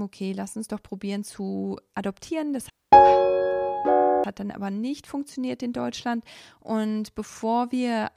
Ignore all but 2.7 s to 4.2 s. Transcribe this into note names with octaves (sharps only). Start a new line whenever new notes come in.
F#4 A#4 C#5 G#5
D4 F#4 B4 D5 F#5